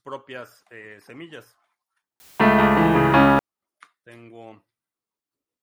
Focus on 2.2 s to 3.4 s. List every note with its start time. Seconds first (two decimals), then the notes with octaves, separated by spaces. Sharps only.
2.40 C#2 A3
2.58 C#2
2.77 E3
2.95 C#3
3.13 C#2 C#4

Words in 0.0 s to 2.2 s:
propias eh, semillas.